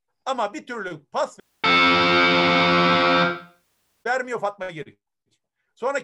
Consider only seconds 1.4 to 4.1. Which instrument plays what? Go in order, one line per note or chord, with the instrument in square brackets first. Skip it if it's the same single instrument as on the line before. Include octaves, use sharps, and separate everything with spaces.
[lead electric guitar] F3 A4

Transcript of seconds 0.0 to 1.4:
ama bir türlü pas